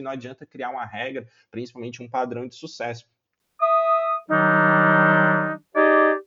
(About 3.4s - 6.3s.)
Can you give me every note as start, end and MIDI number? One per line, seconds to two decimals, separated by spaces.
3.61 4.16 76
3.61 4.16 87
4.29 5.53 51
4.29 5.53 54
4.29 5.53 55
4.29 5.53 62
4.29 5.53 63
5.76 6.12 63
5.76 6.12 67
5.76 6.12 68
5.76 6.12 74
5.76 6.12 75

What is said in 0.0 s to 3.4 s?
não adianta criar uma regra, principalmente um padrão de sucesso.